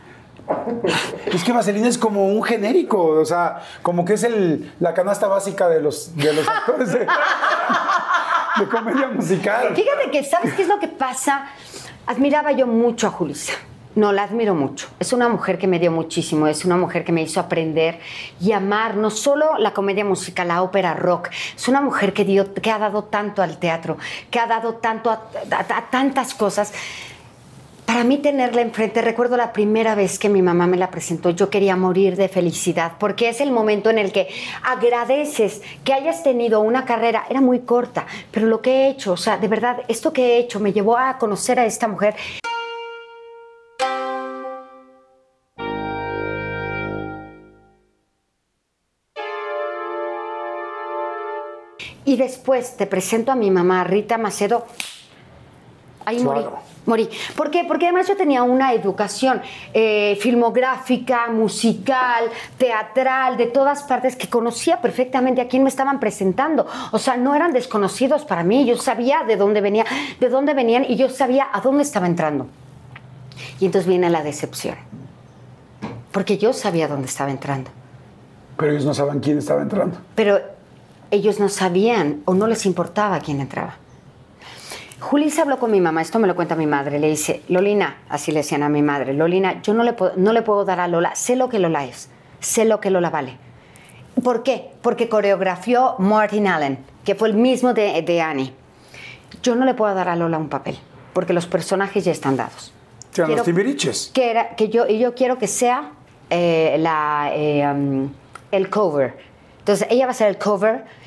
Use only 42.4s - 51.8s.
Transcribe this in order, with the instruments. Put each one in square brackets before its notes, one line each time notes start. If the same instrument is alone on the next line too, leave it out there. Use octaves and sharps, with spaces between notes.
[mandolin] A#4
C4 G4
[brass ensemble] G#1 [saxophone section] A#4 [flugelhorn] G5
[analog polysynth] F4 G#4 A4 D5